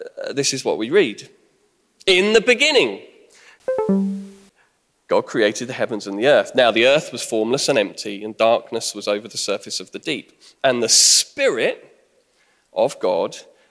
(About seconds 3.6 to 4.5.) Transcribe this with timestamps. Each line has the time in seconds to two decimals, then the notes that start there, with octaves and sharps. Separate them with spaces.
3.68 C5
3.78 A4
3.89 G3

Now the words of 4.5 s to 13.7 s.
God created the heavens and the earth. Now the earth was formless and empty, and darkness was over the surface of the deep. And the Spirit of God.